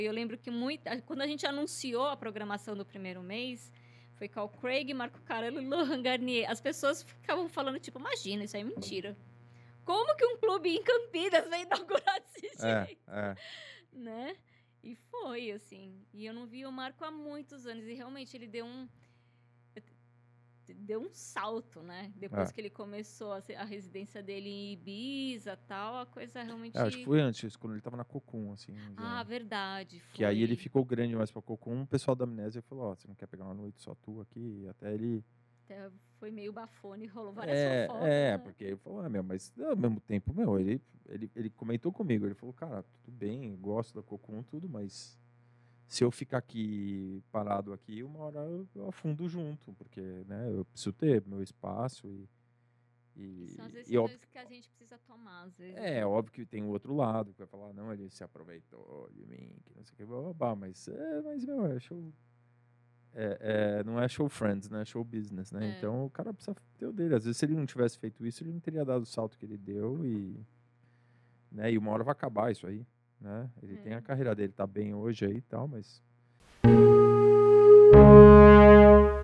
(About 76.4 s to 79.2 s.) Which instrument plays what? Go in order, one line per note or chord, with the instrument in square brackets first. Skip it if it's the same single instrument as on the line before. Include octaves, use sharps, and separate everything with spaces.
[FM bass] A#2 [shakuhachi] G#4
[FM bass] C#2 [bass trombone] G#3